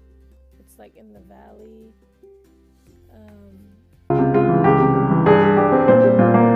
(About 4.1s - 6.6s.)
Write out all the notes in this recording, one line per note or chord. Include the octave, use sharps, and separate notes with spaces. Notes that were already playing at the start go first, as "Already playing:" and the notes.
Already playing: C#2 F4
C3
G#3 F4
E3
C#2 G4
C3
G3
E3
G2 G#4
G3
G2 G4
C4
A#2 C5
G3
A#2 F4
A#3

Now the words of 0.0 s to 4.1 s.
It's like in the valley. Um,